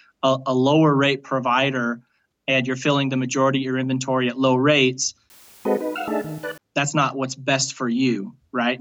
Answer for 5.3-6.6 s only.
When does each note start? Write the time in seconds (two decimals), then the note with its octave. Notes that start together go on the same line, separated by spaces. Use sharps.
5.65 G#3 C4 F#4 A4 B4 D#5
5.80 D#4 B4
5.95 F5 F#5 E6 F6
6.07 A3 D4 D#4 G#4 E5 A5
6.24 D#3
6.43 B4 D5 A5 F#6